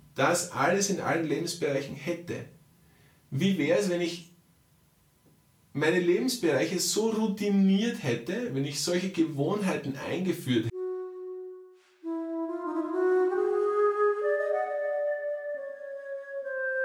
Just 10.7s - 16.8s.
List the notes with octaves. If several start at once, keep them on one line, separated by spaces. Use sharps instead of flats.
F#4
E4
F4
D#4
E4
F4
F#4
G4
G#4
D5
D#5
F#5
D5
C#5
C5